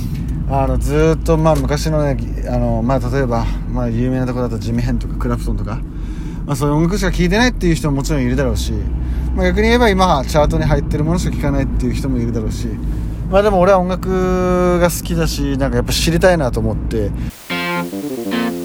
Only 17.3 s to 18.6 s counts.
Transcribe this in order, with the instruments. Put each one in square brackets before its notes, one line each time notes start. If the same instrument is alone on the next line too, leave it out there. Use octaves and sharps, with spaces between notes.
[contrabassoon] F2 [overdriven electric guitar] F3
[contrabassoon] F2
G2
D3
C3
A#2
G2
[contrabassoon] F2 [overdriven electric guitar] A#2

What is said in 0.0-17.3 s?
あのずっとまあ昔のねあの、まあ、例えば、まあ、有名なところだとジミヘンとかクラプトンとか、まあ、そういう音楽しか聴いてないっていう人ももちろんいるだろうし、まあ、逆に言えば今チャートに入ってるものしか聴かないっていう人もいるだろうしまあでも俺は音楽が好きだしなんかやっぱ知りたいなと思って